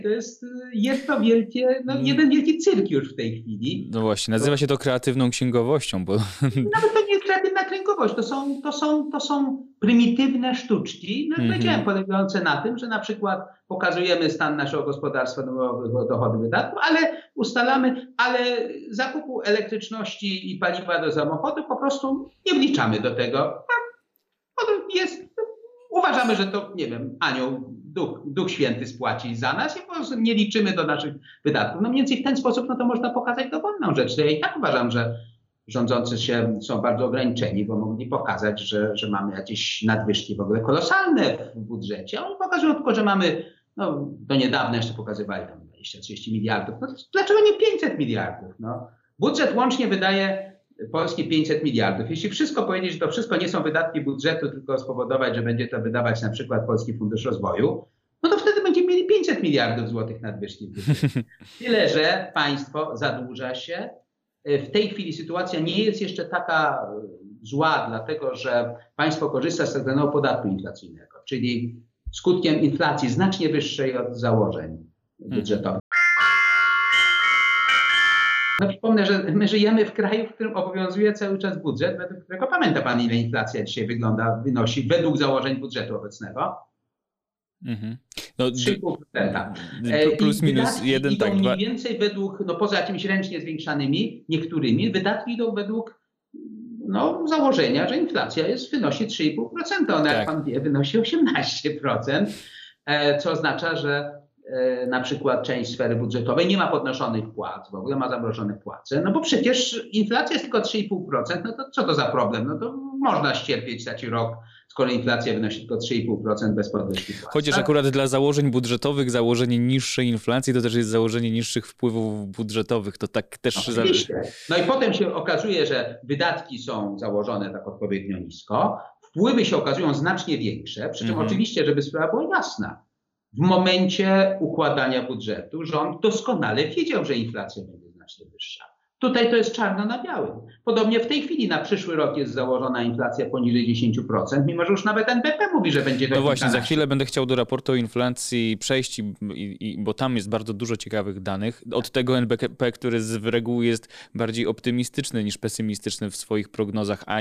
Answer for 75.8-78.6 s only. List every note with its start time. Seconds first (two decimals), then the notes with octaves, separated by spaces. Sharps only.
75.92 F6 G6 A6 A#6 C7
76.17 C#6 D6 F6 F#6 G#6 F#7
76.89 A6 A#6 C7 F#7 G7
77.19 E6 A#6 C#7
77.68 F6 G6 A#6 C#7 D7 F#7
77.89 G#6 A6 F#7 G7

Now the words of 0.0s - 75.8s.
to jest jedno wielkie, no mm. jeden wielki cyrk już w tej chwili. No właśnie, nazywa się to kreatywną księgowością, bo... Nawet to nie jest kreatywna księgowość, to są, to są, to są prymitywne sztuczki, no -hmm. powiedziałem, polegające na tym, że na przykład pokazujemy stan naszego gospodarstwa dochody wydatków, ale ustalamy, ale zakupu elektryczności i paliwa do samochodu po prostu nie wliczamy do tego. Jest Uważamy, że to, nie wiem, anioł, Duch, Duch Święty spłaci za nas i po prostu nie liczymy do naszych wydatków. No mniej więcej w ten sposób no to można pokazać dowolną rzecz. Ja i tak uważam, że rządzący się są bardzo ograniczeni, bo mogli pokazać, że, że mamy jakieś nadwyżki w ogóle kolosalne w budżecie. Oni pokazują tylko, że mamy, no do niedawna jeszcze pokazywali tam 20-30 miliardów. No dlaczego nie 500 miliardów? No, budżet łącznie wydaje Polski 500 miliardów. Jeśli wszystko powiedzieć, że to wszystko nie są wydatki budżetu, tylko spowodować, że będzie to wydawać na przykład Polski Fundusz Rozwoju, no to wtedy będziemy mieli 500 miliardów złotych nadwyżki Tyle, że państwo zadłuża się. W tej chwili sytuacja nie jest jeszcze taka zła, dlatego że państwo korzysta z tak zwanego podatku inflacyjnego, czyli skutkiem inflacji znacznie wyższej od założeń budżetowych.